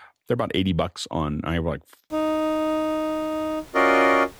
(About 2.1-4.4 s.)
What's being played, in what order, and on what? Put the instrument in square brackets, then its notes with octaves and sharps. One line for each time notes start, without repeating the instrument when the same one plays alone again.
[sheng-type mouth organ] D#4
C#4 F4 F#4 A#4 D5 D#5